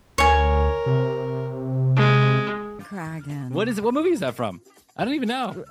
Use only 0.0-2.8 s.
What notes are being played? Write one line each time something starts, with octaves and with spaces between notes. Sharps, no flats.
D2 A#4 C#5 G#5
C3
G#3